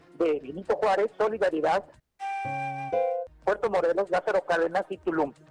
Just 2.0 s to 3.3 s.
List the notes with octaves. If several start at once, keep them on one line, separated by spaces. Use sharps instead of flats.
G5
C#3
B4 C5 F5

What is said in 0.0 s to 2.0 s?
de Benito Juárez, Solidaridad,